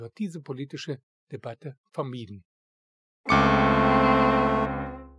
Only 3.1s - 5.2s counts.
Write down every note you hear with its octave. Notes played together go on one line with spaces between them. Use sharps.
C#2 A3 C4 D6 C#7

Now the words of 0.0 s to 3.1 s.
wird diese politische Debatte vermieden.